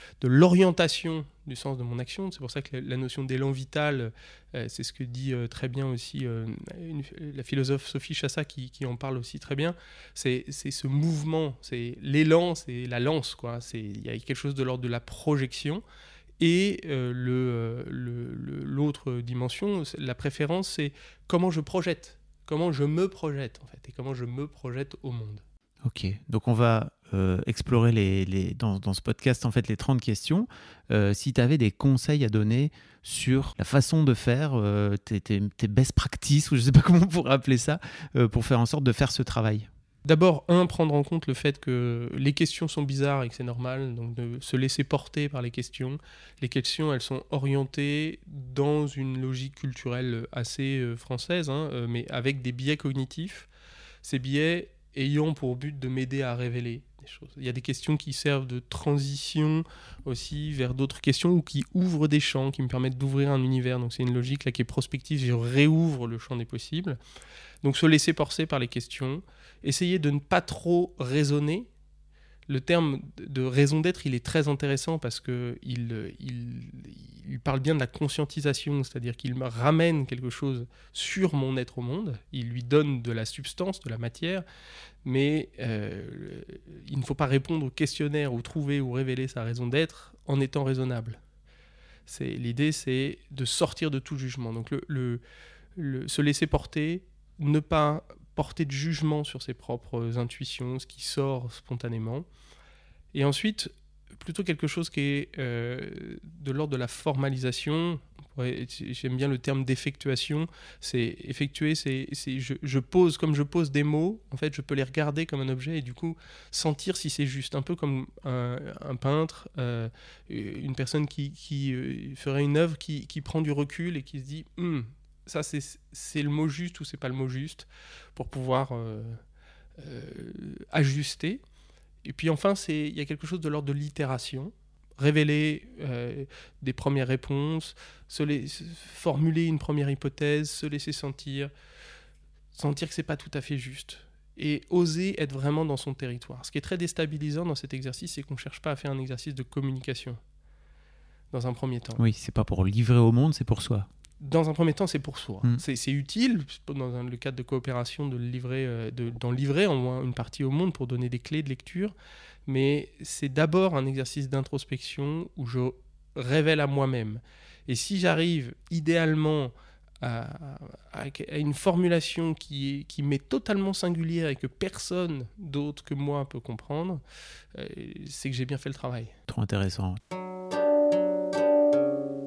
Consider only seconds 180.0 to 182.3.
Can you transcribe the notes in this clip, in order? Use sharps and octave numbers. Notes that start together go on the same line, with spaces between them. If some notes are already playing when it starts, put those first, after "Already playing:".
F#3
B3 D4 G4
F#3
B3 D4 G4
C#3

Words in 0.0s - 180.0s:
l'orientation du sens de mon action. C'est pour ça que la, notion d'élan vital, euh, c'est ce que dit euh, très bien aussi euh, la philosophe Sophie Chassa qui, en parle aussi très bien. C'est ce mouvement, c'est l'élan, c'est la lance. Il y a quelque chose de l'ordre de la projection. Et l'autre dimension, la préférence, c'est comment je projette comment je me projette en fait et comment je me projette au monde. Ok, donc on va euh, explorer les, dans, ce podcast en fait les 30 questions. Euh, si tu avais des conseils à donner sur la façon de faire, euh, tes, tes, tes, best practices, ou je ne sais pas comment on pourrait appeler ça, pour faire en sorte de faire ce travail. D'abord, un, prendre en compte le fait que les questions sont bizarres et que c'est normal, donc de se laisser porter par les questions. Les questions, elles sont orientées dans une logique culturelle assez euh, française, hein, euh, mais avec des biais cognitifs. Ces biais ayant pour but de m'aider à révéler Il y a des questions qui servent de transition aussi vers d'autres questions ou qui ouvrent des champs, qui me permettent d'ouvrir un univers. Donc c'est une logique là qui est prospective, je réouvre le champ des possibles. Donc se laisser porter par les questions, essayer de ne pas trop raisonner. Le terme de raison d'être, il est très intéressant parce que il, parle bien de la conscientisation, c'est-à-dire qu'il me ramène quelque chose sur mon être au monde, il lui donne de la substance, de la matière, mais euh, il ne faut pas répondre au questionnaire ou trouver ou révéler sa raison d'être en étant raisonnable. L'idée, c'est de sortir de tout jugement. Donc se laisser porter, ne pas porter de jugement sur ses propres intuitions, ce qui sort spontanément. Et ensuite, plutôt quelque chose qui est euh, de l'ordre de la formalisation. J'aime bien le terme d'effectuation. C'est effectuer, c'est je, pose comme je pose des mots. En fait, je peux les regarder comme un objet et du coup sentir si c'est juste. Un peu comme un, peintre, euh, une personne qui, euh, ferait une œuvre qui, prend du recul et qui se dit. Hum, ça c'est le mot juste ou c'est pas le mot juste pour pouvoir ajuster. Et puis enfin, il y a quelque chose de l'ordre de l'itération révéler euh, des premières réponses, se formuler une première hypothèse, se laisser sentir, sentir que c'est pas tout à fait juste et oser être vraiment dans son territoire. Ce qui est très déstabilisant dans cet exercice, c'est qu'on ne cherche pas à faire un exercice de communication dans un premier temps. Oui, c'est pas pour livrer au monde, c'est pour soi dans un premier temps, c'est pour soi. Mm. C'est utile, dans le cadre de coopération, de livrer, euh, d'en livrer en moins une partie au monde pour donner des clés de lecture. Mais c'est d'abord un exercice d'introspection où je révèle à moi-même. Et si j'arrive idéalement à, une formulation qui, qui m'est totalement singulière et que personne d'autre que moi peut comprendre, euh, c'est que j'ai bien fait le travail. Trop intéressant.